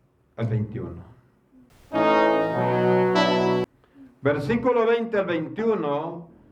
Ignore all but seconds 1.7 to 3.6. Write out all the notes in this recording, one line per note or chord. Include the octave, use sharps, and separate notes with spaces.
A2 E3 C#4 D#4
B2 F#3
B2 F#3 D4 E4